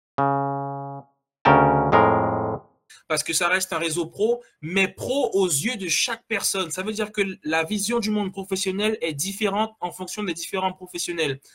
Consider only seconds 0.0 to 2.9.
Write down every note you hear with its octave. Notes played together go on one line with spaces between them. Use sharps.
C#3
D2 C#3 C#4 A#4 G5 A5
F2 A2 G#3 A#4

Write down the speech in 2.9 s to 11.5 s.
parce que ça reste un réseau pro, mais pro aux yeux de chaque personne. Ça veut dire que la vision du monde professionnel est différente en fonction des différents professionnels.